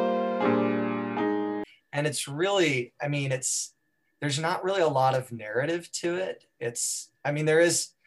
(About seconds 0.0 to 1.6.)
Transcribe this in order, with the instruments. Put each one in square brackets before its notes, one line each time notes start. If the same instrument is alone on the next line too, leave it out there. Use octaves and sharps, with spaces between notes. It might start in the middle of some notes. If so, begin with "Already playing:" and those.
Already playing: [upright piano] G3 A#3 F4 [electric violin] C5
[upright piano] A#2 G3 D4 G#4
G#3 D#4 G#4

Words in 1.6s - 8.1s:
and it's really, I mean, it's there's not really a lot of narrative to it. It's, I mean, there is.